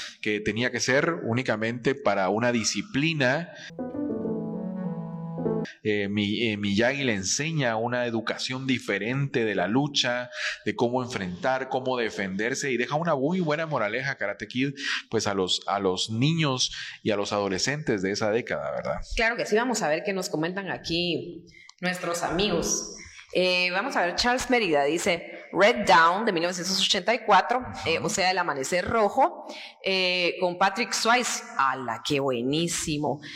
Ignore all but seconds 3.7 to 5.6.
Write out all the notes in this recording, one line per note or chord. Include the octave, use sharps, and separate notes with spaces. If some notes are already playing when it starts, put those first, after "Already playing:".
Already playing: E3
B3
D4
A3
F#3
E3 A3
F#3
F#3
E3
B3
A3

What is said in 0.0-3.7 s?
Que tenía que ser únicamente para una disciplina.